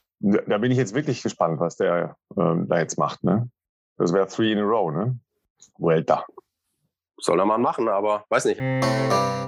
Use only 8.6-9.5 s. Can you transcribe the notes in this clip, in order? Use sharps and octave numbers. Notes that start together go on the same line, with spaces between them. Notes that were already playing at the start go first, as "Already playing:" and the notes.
Already playing: C3
A2 A3
G2 G3